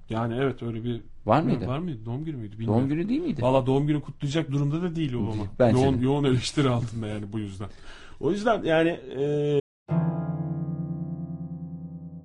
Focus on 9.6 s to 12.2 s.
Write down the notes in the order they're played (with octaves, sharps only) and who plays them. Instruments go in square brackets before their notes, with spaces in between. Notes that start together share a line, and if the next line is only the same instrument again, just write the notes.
[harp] F2 D3 E3 F3 C4 C#4